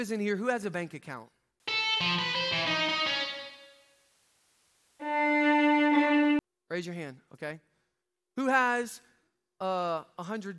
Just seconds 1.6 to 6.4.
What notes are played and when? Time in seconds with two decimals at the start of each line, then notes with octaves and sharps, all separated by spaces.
1.68 A4
2.01 F3
2.19 B4
2.36 C5
2.53 E3
2.68 D#4
2.89 D#4
3.07 C#4
5.03 D4
5.93 D4